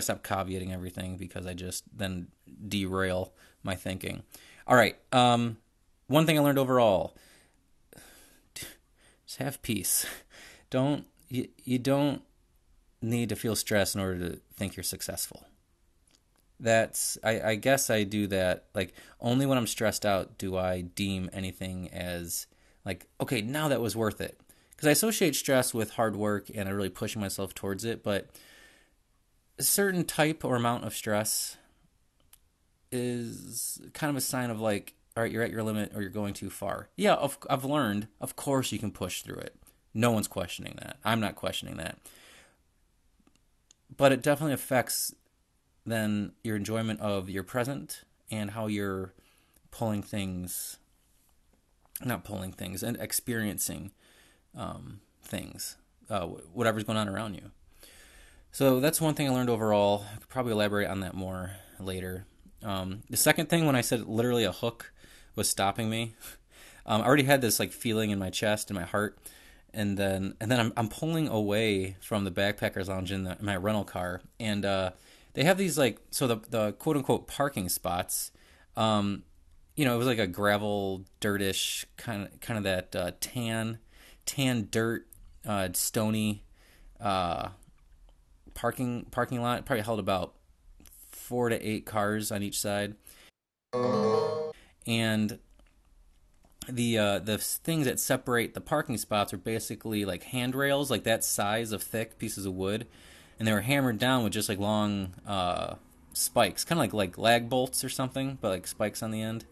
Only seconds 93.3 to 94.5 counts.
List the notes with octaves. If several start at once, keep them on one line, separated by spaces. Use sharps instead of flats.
B2
G#2
D3
A2
D#3